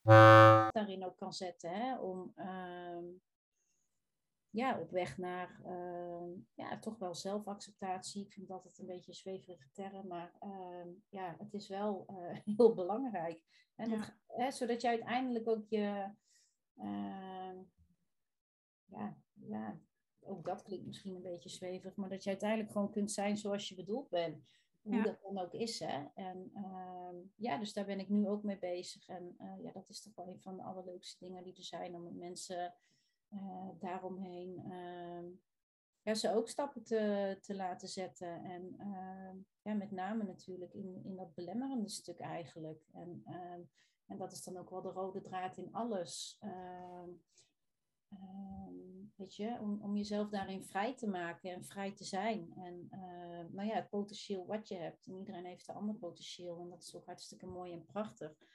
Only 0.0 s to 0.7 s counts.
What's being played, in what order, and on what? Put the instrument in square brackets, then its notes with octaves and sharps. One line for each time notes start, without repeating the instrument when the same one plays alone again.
[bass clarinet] A2